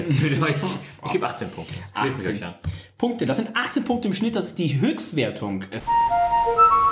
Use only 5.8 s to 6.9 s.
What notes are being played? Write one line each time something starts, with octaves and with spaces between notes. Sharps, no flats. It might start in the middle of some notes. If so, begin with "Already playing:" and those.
A#5
F5
A#5
A#4
E6
C#6